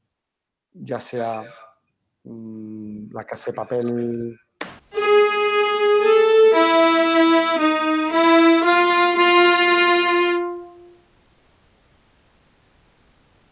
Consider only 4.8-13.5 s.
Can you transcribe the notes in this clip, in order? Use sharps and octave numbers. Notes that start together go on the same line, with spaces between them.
G#4
A4
E4
D#4
E4
F4
F4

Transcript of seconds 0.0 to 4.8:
ya sea mm, La Casa de Papel,